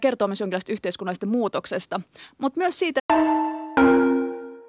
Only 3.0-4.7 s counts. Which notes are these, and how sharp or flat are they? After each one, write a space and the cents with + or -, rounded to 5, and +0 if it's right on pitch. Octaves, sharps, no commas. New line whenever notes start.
D#4 +15 E5 +0 A5 +0
C4 +30 F4 +0 A#4 +0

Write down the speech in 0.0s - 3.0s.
kertoo myös jonkinlaista yhteiskunnallisesta muutoksesta, mutta myös siitä,